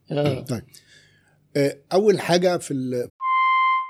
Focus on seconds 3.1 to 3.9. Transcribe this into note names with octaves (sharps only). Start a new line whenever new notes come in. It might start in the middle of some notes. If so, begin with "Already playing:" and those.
C6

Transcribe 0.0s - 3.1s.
آه. طيب. آه، أول حاجة في, ال...